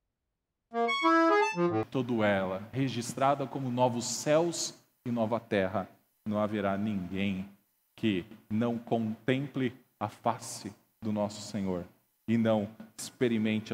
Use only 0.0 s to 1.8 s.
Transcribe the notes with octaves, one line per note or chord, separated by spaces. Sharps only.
A#3
C#6
E4
G#4
A5
F3
A2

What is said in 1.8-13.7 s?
todo ela, registrada como novos céus e nova terra, não haverá ninguém que não contemple a face do nosso Senhor e não experimente